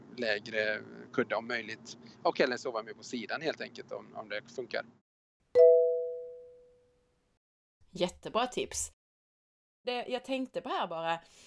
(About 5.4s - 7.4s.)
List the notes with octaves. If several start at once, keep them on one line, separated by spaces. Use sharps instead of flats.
B4 E5